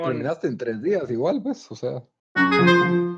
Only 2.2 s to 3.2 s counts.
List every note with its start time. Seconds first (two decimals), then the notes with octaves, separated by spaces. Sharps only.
2.36 F#2 F#4
2.51 G#4
2.59 F3
2.66 C5
2.81 F3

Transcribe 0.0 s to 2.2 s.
Pero terminaste en tres días igual, pues, o sea...